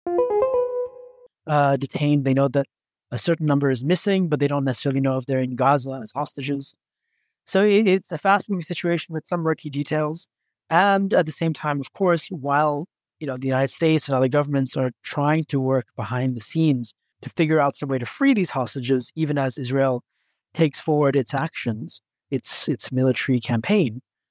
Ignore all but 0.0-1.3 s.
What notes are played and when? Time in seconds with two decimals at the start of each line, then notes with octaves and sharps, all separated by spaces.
0.07 F4
0.18 B4
0.30 G#4
0.42 C5
0.54 B4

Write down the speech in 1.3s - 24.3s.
uh, detained. They know that a certain number is missing, but they don't necessarily know if they're in Gaza as hostages. So it, it's a fast moving situation with some murky details. And at the same time, of course, while you know the United States and other governments are trying to work behind the scenes to figure out some way to free these hostages, even as Israel takes forward its actions, its its military campaign,